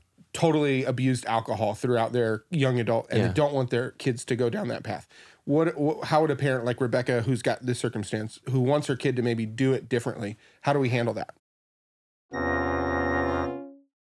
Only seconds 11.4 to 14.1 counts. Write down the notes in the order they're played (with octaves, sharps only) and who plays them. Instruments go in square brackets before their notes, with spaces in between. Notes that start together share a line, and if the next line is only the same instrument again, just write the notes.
[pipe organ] E2 A#6 [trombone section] C3 B3 [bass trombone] C#4 [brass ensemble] F4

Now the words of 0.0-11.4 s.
totally abused alcohol throughout their young adult, and Yeah. they don't want their kids to go down that path. What, wh- how would a parent like Rebecca, who's got this circumstance, who wants her kid to maybe do it differently, how do we handle that?